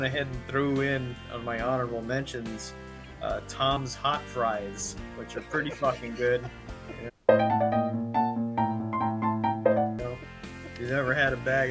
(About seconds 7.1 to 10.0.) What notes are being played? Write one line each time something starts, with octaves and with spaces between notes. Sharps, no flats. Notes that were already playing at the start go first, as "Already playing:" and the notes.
A2 C5 D#5
D#5 G5
A2 F#5 A5
D5 F#5
A#2 D#5 G5
A#2
A#2 F#5 A5
A#2
A2 G5 A#5
A2
C6
A2 G5 A#5
A2 A5 C6
A2 G5 A#5
A2 C5 D#5
D5 F#5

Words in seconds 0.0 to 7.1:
ahead and threw in on my honorable mentions uh, Tom's Hot Fries, which are pretty fucking good. You